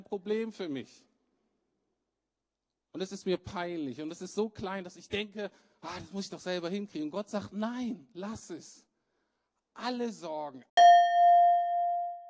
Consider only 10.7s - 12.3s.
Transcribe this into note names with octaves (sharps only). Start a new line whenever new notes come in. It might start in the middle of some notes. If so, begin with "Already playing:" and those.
F5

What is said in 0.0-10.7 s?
Problem für mich. Und es ist mir peinlich und es ist so klein, dass ich denke, ah, das muss ich doch selber hinkriegen. Und Gott sagt, nein, lass es. alle Sorgen,